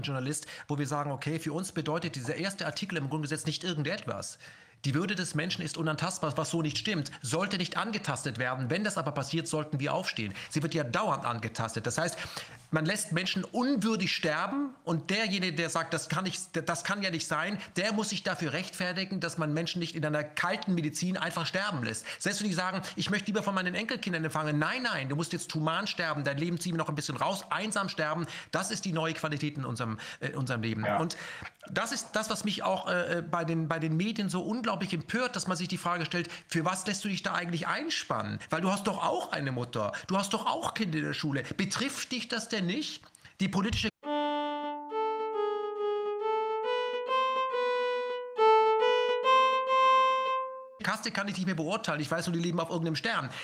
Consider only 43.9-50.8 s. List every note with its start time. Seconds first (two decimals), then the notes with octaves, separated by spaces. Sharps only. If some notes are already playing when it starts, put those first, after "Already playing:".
44.05 D4
44.91 A4
45.34 G#4
45.77 G#4
46.21 A4
46.65 B4
47.08 C5
47.51 B4
48.37 A4
48.80 B4
49.24 C5
49.68 C5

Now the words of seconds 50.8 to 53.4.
Kaste kann ich nicht mehr beurteilen. Ich weiß nur, die leben auf irgendeinem Stern.